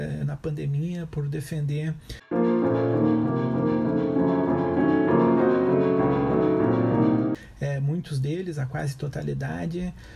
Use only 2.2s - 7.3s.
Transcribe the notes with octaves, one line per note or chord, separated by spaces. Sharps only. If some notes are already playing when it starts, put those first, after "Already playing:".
F3 A#3 F4
A#2 A3 C#4 F4 C5
D#2 D#3 A#3
C3 F3 A#3
F2 D#3 A#3
F2 C#3 A3 D#4
F#2 C#3 F3 A3 C#4
F2 C#3 A3 C#4 F4
D#3 F#3 A3 C#4
F#2 C#3 F3 A#3 F4
F#3 C4 F#4 C5 D#5
C#3 F#3 A3
C#2 C#3 A3
D#3 F#3 A3 D#4
A#2 F#3 C4
C2 C3 D#3 A#3 D#4